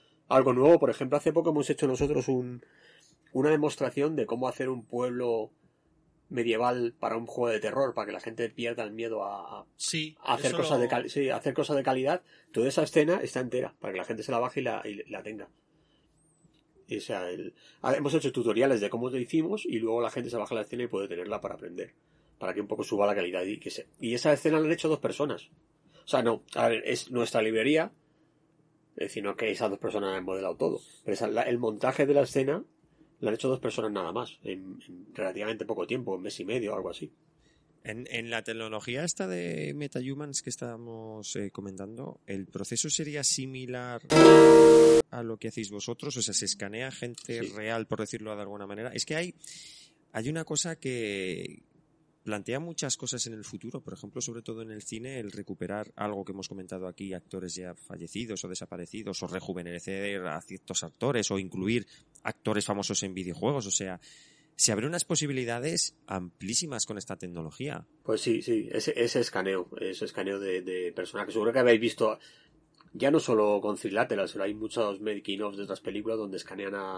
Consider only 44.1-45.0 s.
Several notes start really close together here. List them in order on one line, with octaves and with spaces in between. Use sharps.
D#3 E4 G3 A#3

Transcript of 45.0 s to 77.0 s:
a lo que hacéis vosotros? O sea, ¿se escanea gente real, por decirlo de alguna manera? Es que hay, hay una cosa que, plantea muchas cosas en el futuro, por ejemplo, sobre todo en el cine, el recuperar algo que hemos comentado aquí, actores ya fallecidos o desaparecidos, o rejuvenecer a ciertos actores, o incluir actores famosos en videojuegos, o sea, se abren unas posibilidades amplísimas con esta tecnología. Pues sí, sí, ese, escaneo, ese escaneo de, de personajes, seguro que habéis visto, ya no solo con Trilateral, hay muchos making of de otras películas donde escanean a